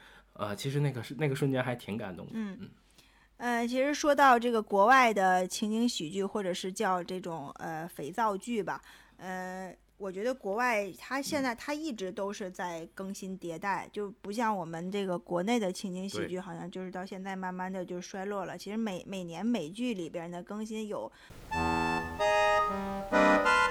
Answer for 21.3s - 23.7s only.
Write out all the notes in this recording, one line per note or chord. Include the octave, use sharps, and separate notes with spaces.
E2 A5
G#4 D#5 A#5 D#6
G3
G3 A#3 C4 D4 B4 D#5
B4 A5 C6 F6